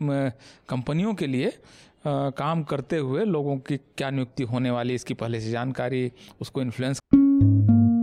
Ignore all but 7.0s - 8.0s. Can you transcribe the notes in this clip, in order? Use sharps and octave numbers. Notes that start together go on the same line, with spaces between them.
C#4
G#2
A#3